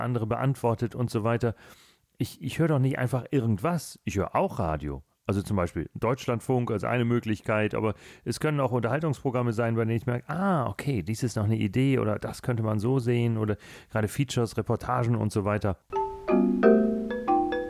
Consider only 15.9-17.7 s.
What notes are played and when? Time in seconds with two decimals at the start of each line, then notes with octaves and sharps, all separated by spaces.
15.93 G4 A5
16.28 G3 B3 C#4 F4 F#4 D#5
16.63 A3 F#4 G4 A#4 C5 E5
17.11 B4
17.28 D#4 F4 G5
17.52 B4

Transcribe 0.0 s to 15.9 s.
andere beantwortet und so weiter. Ich, ich höre doch nicht einfach irgendwas. Ich höre auch Radio. Also zum Beispiel Deutschlandfunk als eine Möglichkeit, aber es können auch Unterhaltungsprogramme sein, bei denen ich merke, ah, okay, dies ist noch eine Idee oder das könnte man so sehen oder gerade Features, Reportagen und so weiter.